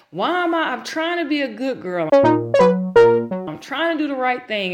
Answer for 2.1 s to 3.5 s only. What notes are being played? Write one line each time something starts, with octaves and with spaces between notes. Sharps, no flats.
C#4
A#2 D#4
C#5
F#3 B4
A#2 A#4
F#3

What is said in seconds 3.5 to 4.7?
I'm trying to do the right thing.